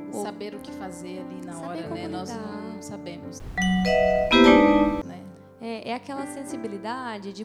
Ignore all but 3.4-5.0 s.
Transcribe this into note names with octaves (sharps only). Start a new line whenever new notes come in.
F#3 F#5
B4 D#5 E5 F#5
A#3 B3 E4 G4 B4 C5
G#3 D4 D#4 B4 D5 A5